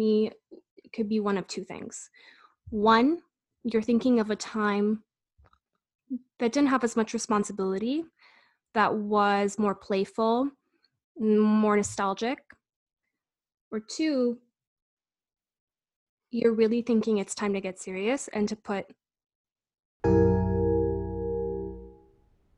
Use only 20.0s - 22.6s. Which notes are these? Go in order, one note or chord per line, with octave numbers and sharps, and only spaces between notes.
A#1 F#2 E4 G4 A#4 G#5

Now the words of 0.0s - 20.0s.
me could be one of two things. One, you're thinking of a time that didn't have as much responsibility, that was more playful, more nostalgic. Or two, you're really thinking it's time to get serious and to put